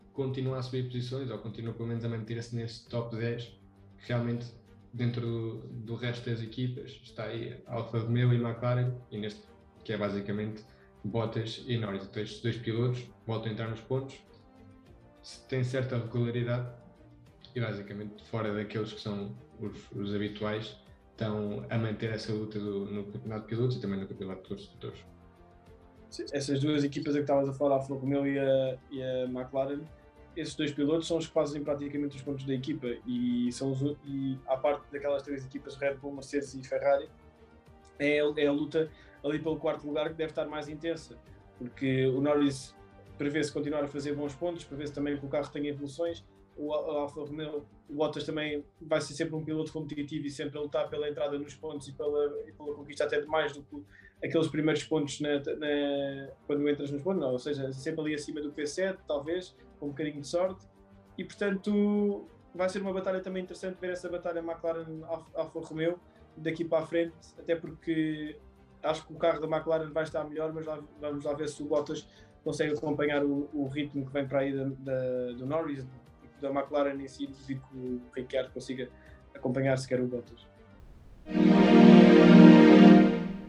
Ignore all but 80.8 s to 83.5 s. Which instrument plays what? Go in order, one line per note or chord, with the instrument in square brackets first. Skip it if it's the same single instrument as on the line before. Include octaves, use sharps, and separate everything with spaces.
[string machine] F3 G3 A#3 D#4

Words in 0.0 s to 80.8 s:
continua a subir posições ou continua pelo menos a manter-se nesse top 10, realmente dentro do, do, resto das equipas está aí Alfa Romeo e McLaren e neste que é basicamente Bottas e Norris. Então estes dois pilotos voltam a entrar nos pontos, têm certa regularidade e basicamente fora daqueles que são os, os habituais estão a manter essa luta do, no campeonato de pilotos e também no campeonato de construtores. Essas duas equipas a que estavas a falar, a Alfa Romeo e a, e a McLaren, esses dois pilotos são os que fazem praticamente os pontos da equipa e são os, e à parte daquelas três equipas Red Bull, Mercedes e Ferrari é, é a luta ali pelo quarto lugar que deve estar mais intensa porque o Norris prevê-se continuar a fazer bons pontos, prevê-se também que o carro tenha evoluções o Alfa Romeo, o Bottas também vai ser sempre um piloto competitivo e sempre a lutar pela entrada nos pontos e pela, e pela conquista até de mais do que aqueles primeiros pontos na, na, quando entras nos pontos, não, ou seja, sempre ali acima do P7, talvez, com um bocadinho de sorte, e portanto vai ser uma batalha também interessante ver essa batalha McLaren Alfa Romeo daqui para a frente, até porque acho que o carro da McLaren vai estar melhor, mas vamos lá ver se o Bottas consegue acompanhar o, o ritmo que vem para aí da, da, do Norris, da McLaren em si, duvido que o Ricciardo consiga acompanhar sequer o Bottas.